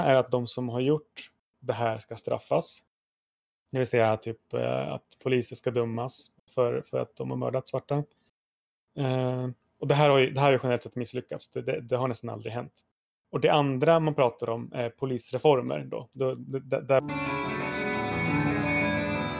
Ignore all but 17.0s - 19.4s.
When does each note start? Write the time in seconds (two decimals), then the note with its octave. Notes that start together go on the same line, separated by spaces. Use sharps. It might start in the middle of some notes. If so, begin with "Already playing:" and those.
Already playing: D3
17.09 C#4 D4
17.26 C#3 E4
17.43 F#3
17.49 A3
17.60 B3 D4
17.77 G#3
17.94 A2
18.11 E2 B3
18.25 D3 B3
18.37 A3
18.45 E2 G#3
18.63 B3 D4
18.80 G#2 E4
18.97 B3 D4
19.14 D2 E4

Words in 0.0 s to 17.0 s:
är att de som har gjort det här ska straffas. Det vill säga typ eh, att poliser ska dömas för, för att de har mördat svarta. Eh, och det här har ju, det här har generellt sett misslyckats. Det, det, det, har nästan aldrig hänt. Och det andra man pratar om är polisreformer. Då. då där